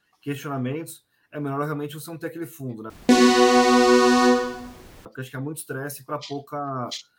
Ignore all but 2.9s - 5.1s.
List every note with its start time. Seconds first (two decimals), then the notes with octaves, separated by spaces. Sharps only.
3.09 B3 F#4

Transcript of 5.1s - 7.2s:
Porque acho que é muito estresse para pouca